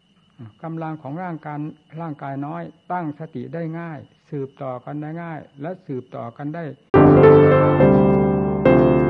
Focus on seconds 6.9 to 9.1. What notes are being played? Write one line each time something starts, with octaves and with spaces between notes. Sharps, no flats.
G1 F2 D3 G4
C5
A4
C5
D2 C3 G3 C5
D2 C3 F3 C5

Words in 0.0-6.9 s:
กำลังของร่างกายร่างกายน้อย ตั้งสติได้ง่ายสืบต่อกันได้ง่าย และสืบต่อกันได้